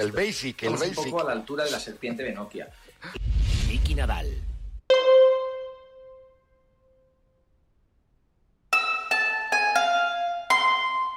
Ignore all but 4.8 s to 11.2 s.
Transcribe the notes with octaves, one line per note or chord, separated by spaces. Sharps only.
C5 C6
E6
A5
G#5
F5
C6